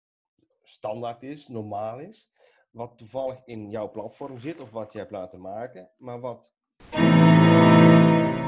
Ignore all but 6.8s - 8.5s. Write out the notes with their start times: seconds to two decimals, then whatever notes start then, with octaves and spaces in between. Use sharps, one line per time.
6.94 A2 C3 E3 B3 D#4